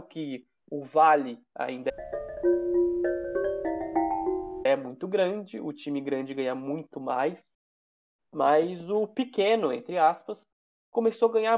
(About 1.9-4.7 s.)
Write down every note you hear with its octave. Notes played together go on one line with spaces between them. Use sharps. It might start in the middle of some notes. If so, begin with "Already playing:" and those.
Already playing: C#5
D#5 F5
A4 D5 E5
D#5
D5
F4 C#5
D5
F4
B4 C#5 D#5
C#5
G4 C#5
D5
E4 D#5 F5
E5 F#5
E4 F5 G5
G5 A5
F#4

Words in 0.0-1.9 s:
que o vale ainda